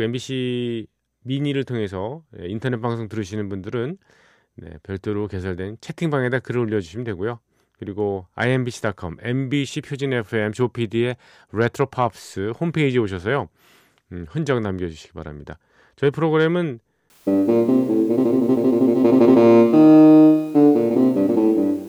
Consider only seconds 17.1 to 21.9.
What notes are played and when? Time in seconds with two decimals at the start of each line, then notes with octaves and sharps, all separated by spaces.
17.27 G2
17.48 A#2
17.68 C3
17.88 A2
18.09 A#2
18.17 C3
18.24 A#2
18.32 C3
18.41 A#2
18.48 C3
18.56 A#2
18.64 C3
18.72 A#2
18.80 C3
18.87 A#2
18.95 C3
19.04 A#2
19.12 C3
19.20 A#2
19.27 C3
19.35 A#2
19.73 D#3
20.54 D3
20.75 A#2
20.90 A#2
20.95 C3
21.16 G2
21.28 A#2
21.36 A2
21.57 G2